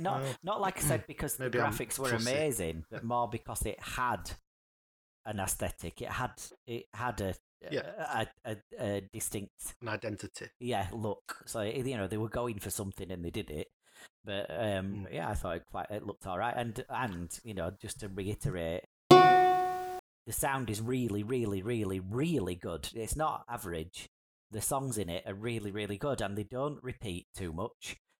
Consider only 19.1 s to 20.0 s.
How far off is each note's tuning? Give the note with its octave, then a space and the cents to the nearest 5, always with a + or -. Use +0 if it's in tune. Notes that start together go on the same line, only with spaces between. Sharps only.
F#4 -15 D6 +0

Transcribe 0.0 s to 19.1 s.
Not Well, not like I said because the maybe I'm graphics were fussy. amazing, but more because it had an aesthetic. It had it had a Yeah. a, a, a distinct An identity. yeah look. So you know they were going for something and they did it. But um, Mm. yeah, I thought it quite it looked all right. And and you know just to reiterate,